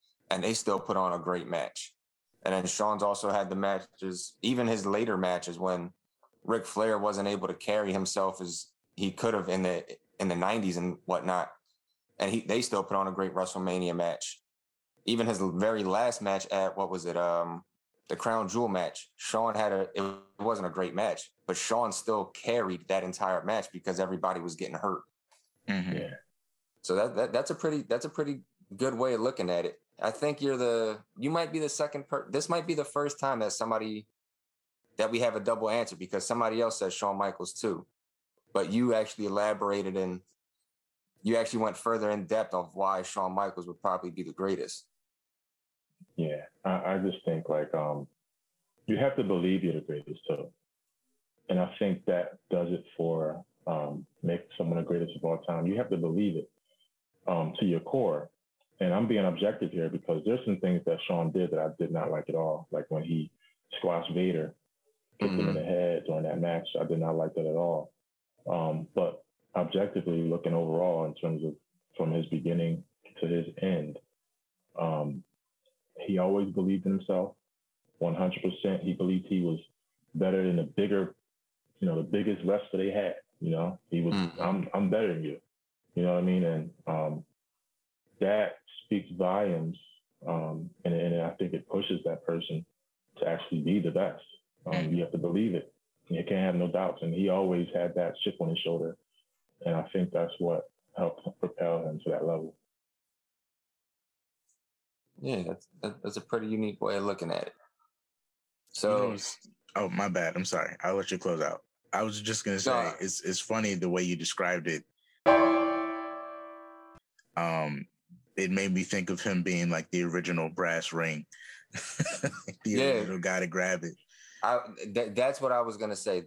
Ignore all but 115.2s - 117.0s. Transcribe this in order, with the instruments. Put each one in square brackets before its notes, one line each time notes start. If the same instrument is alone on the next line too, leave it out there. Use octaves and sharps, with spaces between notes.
[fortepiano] E4 C#5 D5 G5 C6